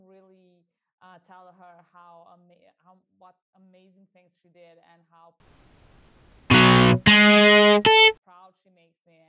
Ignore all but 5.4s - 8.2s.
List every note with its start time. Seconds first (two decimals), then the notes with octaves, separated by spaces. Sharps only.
6.51 B2 F#3
7.07 G#3
7.86 A4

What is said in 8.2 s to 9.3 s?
proud she makes me